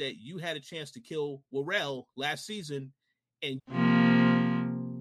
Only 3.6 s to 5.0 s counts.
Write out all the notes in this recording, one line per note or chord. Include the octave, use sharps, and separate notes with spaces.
C3 F3 A#3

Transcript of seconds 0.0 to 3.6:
that you had a chance to kill Worrell last season, and